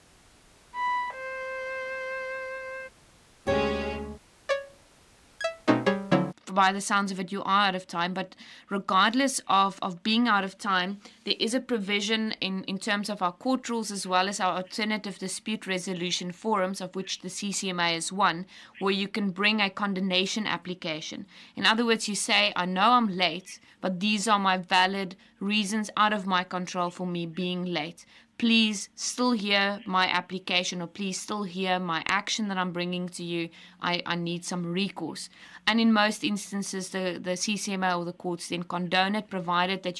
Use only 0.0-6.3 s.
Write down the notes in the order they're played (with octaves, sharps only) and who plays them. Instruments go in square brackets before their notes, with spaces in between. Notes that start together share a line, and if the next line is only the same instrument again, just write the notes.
[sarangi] B5
C5
[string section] D2 G#3 C#4 [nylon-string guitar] G4 C#5
[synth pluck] C#5 D5
E5 G#6
B2 A3 C4 C#4 D#4 F#4
G3 G#4 C#5
D3 F3 F#3 C4 E4 C#5